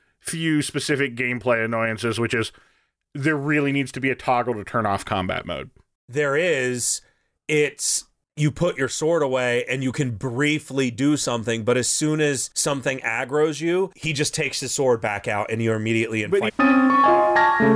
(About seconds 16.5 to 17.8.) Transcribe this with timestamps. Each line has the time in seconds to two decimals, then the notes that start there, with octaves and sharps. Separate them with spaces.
16.59 C4 C#4 D#6 A6 D#7
16.86 C#4 C#6
17.04 F4 D#5 G#5
17.36 A5 C#6 D6 F6 G#6 A#6
17.60 C#3 A3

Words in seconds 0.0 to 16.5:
few specific gameplay annoyances, which is there really needs to be a toggle to turn off combat mode. There is, it's you put your sword away and you can briefly do something, but as soon as something aggroes you, he just takes his sword back out and you're immediately in fight